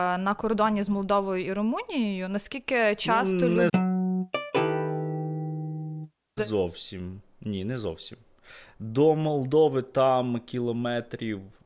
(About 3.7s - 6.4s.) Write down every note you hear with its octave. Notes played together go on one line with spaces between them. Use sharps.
F#3
D5
D#3 E4 G4 A4 B4